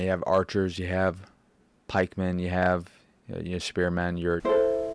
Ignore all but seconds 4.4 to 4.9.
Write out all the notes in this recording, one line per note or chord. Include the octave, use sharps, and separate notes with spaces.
E4 A4 C5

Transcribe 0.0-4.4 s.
you have archers, you have pikemen, you have you know, spearmen, your